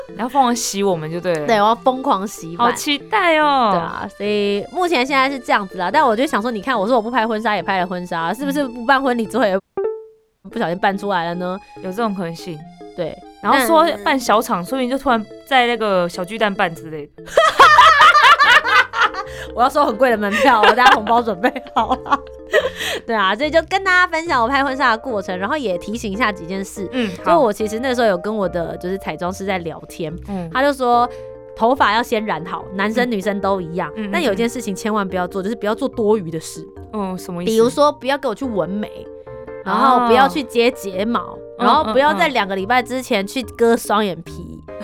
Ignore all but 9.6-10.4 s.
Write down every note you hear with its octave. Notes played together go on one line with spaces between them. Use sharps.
G4
A4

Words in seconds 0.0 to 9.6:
然后疯狂洗我们就对了。对，我要疯狂洗，好期待哦。对啊，所以目前现在是这样子啦。但我就想说，你看，我说我不拍婚纱也拍了婚纱，是不是不办婚礼之后也？